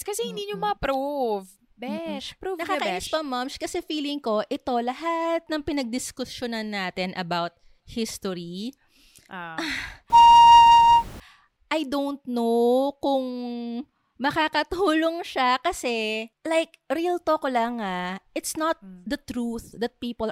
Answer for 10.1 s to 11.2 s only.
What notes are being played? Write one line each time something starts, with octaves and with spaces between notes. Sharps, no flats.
A#5